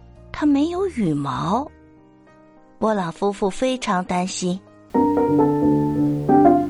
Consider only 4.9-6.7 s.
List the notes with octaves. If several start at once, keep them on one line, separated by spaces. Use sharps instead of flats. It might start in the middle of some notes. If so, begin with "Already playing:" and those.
G2 A#4 A#5
A#4 A#5
D3
A4 A5
D2
D3
G2 G4 G5
F4 F5